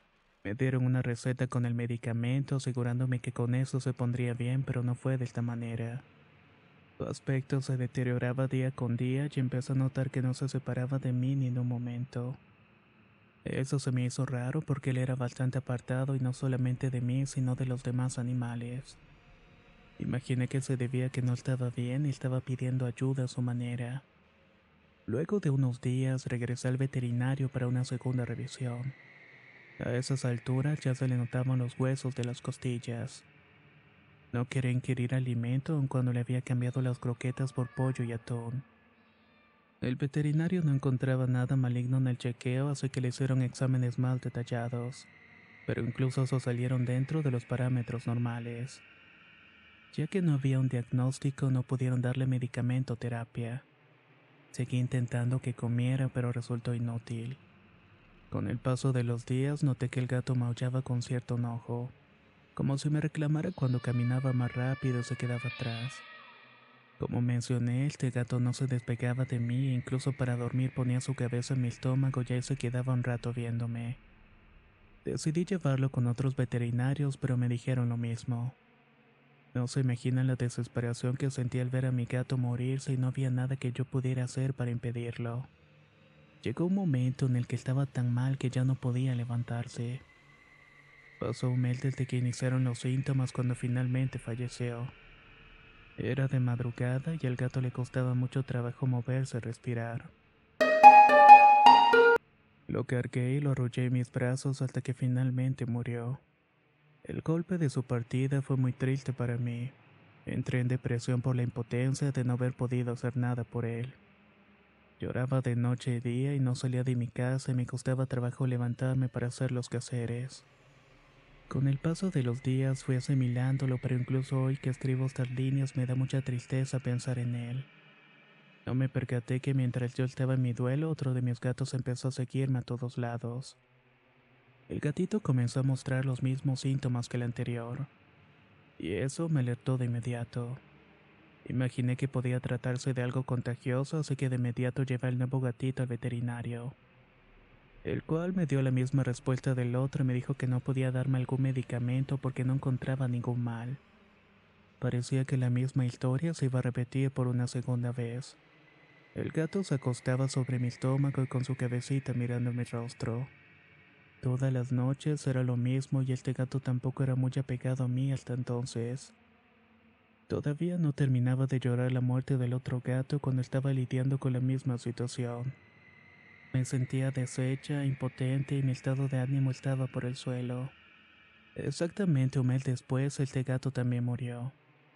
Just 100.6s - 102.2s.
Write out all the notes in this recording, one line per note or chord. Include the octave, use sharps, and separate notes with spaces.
D#5
G#5
D5
G#5
A#5
A#4